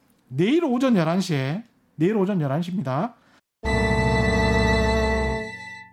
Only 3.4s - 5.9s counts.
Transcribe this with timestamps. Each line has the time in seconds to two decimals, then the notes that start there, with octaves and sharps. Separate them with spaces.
3.65 C2 F#2 A#2 A3 A5 B6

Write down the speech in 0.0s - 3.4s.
내일 오전 11시에, 내일 오전 11시입니다.